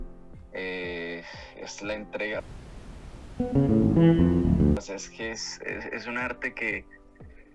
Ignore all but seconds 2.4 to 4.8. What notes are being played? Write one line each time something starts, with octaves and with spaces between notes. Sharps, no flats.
B3
C#3
A2
G#1
E3
F2
D1
D2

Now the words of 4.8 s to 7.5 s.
O sea, es que es, es, un arte que